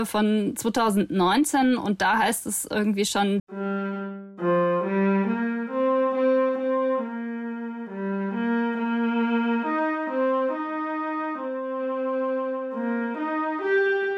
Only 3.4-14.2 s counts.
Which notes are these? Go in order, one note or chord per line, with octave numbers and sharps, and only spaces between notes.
G3
F3
G3
A#3
C4
C4
C4
A#3
G3
A#3
A#3
D#4
C4
D#4
C4
A#3
D#4
G4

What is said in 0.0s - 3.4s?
von 2019 und da heißt es irgendwie schon